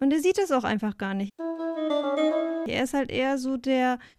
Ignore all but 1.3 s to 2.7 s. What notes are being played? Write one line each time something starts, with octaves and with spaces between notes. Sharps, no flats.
E4
E4
D#4
D4
C#4
D#4
E4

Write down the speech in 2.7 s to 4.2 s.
Er ist halt eher so der.